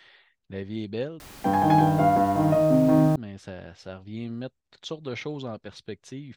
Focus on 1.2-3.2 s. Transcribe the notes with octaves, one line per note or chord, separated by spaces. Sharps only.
G2 G5
G#5
D#3 G5
G#5
G2 G5
G2 F5
G2
D#3
D#3 D#5
C3
D#3